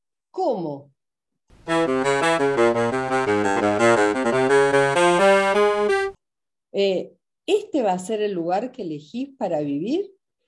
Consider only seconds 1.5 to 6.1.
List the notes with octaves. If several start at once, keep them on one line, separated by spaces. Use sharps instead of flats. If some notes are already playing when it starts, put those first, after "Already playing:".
E3
C3
C#3
E3
C#3
A#2
A#2
C3
C3
G#2
G2
A#2
G#2
A#2
G#2
C3
A#2
C3
C#3
C#3
F3
G3
G#3
G4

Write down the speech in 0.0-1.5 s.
¿Cómo?